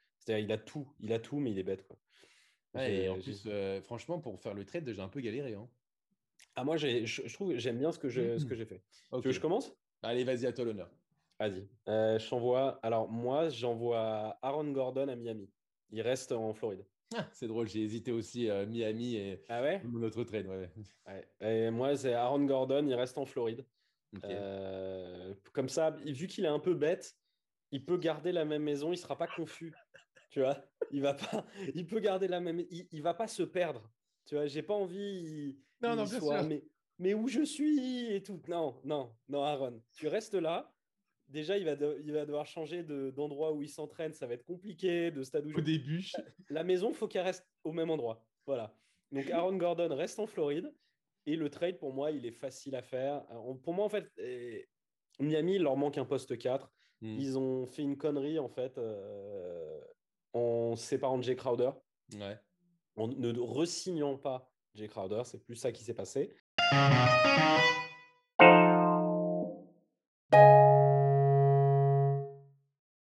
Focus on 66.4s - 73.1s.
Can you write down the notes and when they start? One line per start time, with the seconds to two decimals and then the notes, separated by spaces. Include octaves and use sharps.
66.59 F5
66.72 C#3
66.92 B2
67.07 D#5
67.24 C#4
67.37 D#3
67.56 B4
68.39 F3 D#4 A4 C5 F5 F#5
70.33 C#3 D#5 G#5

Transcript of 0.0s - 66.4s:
C'est-à-dire, il a tout, il a tout, mais il est bête. Quoi. et en plus, euh, franchement, pour faire le trade, j'ai un peu galéré. Hein. Ah, moi, je, je trouve j'aime bien ce que j'ai fait. Tu veux que je commence? Allez, vas-y, à toi l'honneur. Vas-y. Euh, je t'envoie. Alors, moi, j'envoie Aaron Gordon à Miami. Il reste en Floride. Ah, c'est drôle, j'ai hésité aussi à Miami et ah ouais? notre. Ouais. Et moi, c'est Aaron Gordon, il reste en Floride. Euh, comme ça, vu qu'il est un peu bête, il peut garder la même maison, il sera pas confus. tu vois, il va pas, il peut garder la même, il, il va pas se perdre. Tu vois, j'ai pas envie. Non, non, soit, mais, mais où je suis et tout. Non, non, non, Aaron, tu restes là. Déjà, il va, il va devoir changer d'endroit où il s'entraîne. Ça va être compliqué, de stade où Au début. La maison, faut qu'elle reste au même endroit. Voilà. Donc, Aaron Gordon reste en Floride. Et le trade, pour moi, il est facile à faire. Pour moi, en fait, Miami, il leur manque un poste 4. Hmm. Ils ont fait une connerie, en fait, euh, en séparant Jay Crowder. Ouais. En ne resignant pas Jay Crowder, c'est plus ça qui s'est passé.